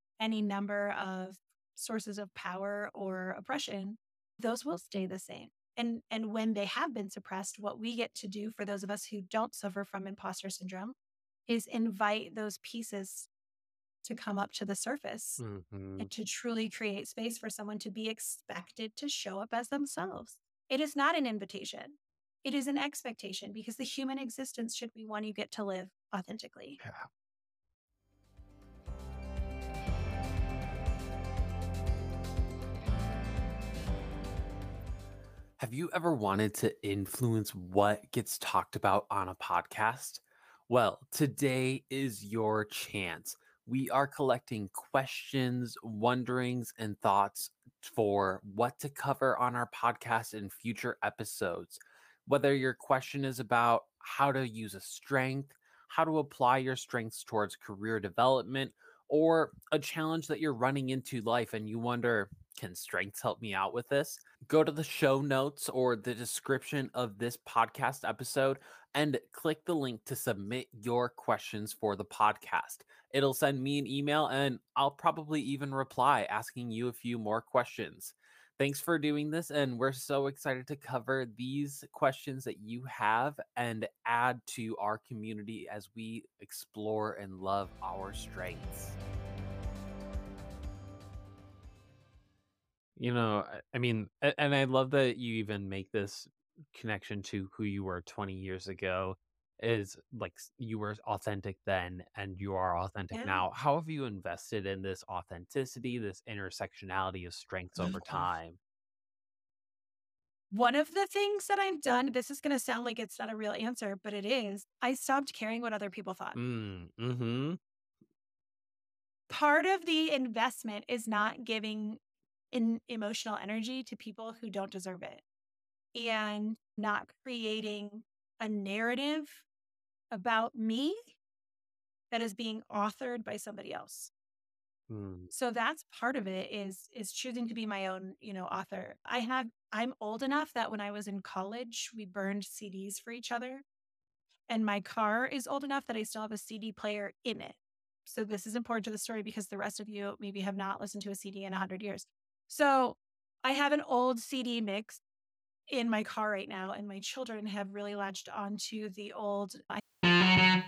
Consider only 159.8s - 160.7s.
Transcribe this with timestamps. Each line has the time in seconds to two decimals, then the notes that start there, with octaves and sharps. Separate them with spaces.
160.04 F3
160.21 F#3
160.38 F#3